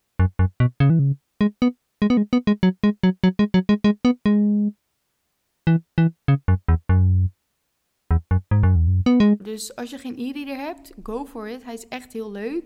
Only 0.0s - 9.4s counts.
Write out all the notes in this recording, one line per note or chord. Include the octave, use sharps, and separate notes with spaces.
F#2
F#2
B2
C#3
E3
C#3
G#3
B3
G#3
B3
G#3
B3
G#3
F#3
G#3
F#3
F#3
G#3
F#3
G#3
G#3
B3
G#3
E3
E3
C#3
F#2
E2
F#2
E2
F#2
G#2
F#2
E2
F#2
B3
G#3